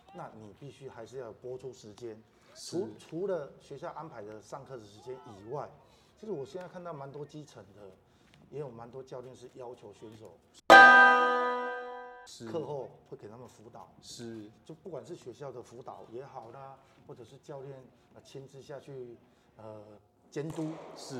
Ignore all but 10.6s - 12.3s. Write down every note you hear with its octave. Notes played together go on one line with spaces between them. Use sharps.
B3 G5